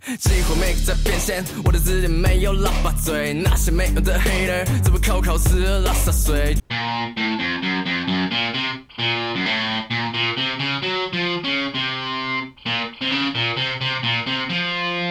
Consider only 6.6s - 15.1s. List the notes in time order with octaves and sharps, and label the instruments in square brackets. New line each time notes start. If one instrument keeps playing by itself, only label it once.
[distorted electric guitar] A#2
A2
F2
F#2
F2
F#2
A#2
C3
A#2
F#2
A2
A#2
A#2
C3
C#3
F#3
F3
C#3
C3
A#2
C3
C#3
A#2
C3
C3
A#2
C3
F3